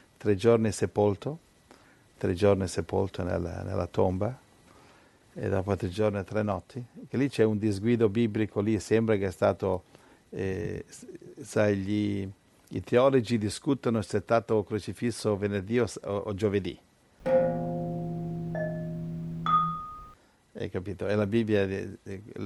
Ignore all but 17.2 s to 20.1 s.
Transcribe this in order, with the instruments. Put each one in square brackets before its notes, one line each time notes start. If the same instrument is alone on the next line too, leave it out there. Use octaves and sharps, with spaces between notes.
[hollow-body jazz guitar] E2 A#2 [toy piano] C5
[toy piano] D#5
D#6